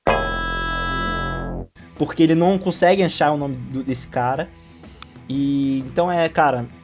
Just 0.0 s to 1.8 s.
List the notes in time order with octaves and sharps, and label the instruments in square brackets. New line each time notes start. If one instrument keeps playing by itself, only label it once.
[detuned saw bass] F1 [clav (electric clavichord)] D#2 A2 G#4 [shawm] E4